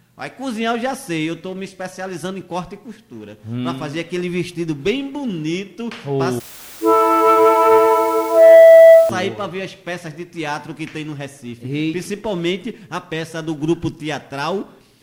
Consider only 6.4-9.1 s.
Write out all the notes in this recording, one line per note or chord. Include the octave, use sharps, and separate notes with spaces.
E4 A4
E5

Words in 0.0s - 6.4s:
Aí cozinhar eu já sei, eu tô me especializando em corte e costura. Pra fazer aquele vestido bem bonito, pra Oh.